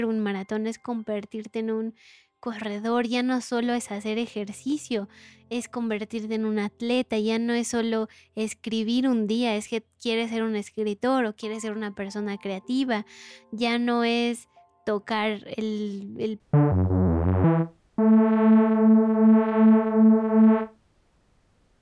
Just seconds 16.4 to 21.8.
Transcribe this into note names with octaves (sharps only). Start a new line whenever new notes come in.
D3
F#2
F#2
E2
F#2
E3
A3